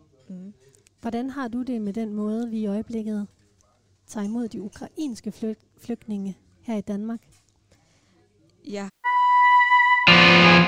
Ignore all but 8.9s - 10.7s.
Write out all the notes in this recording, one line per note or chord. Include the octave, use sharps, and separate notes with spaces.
B5
F3 B3 D5
G#4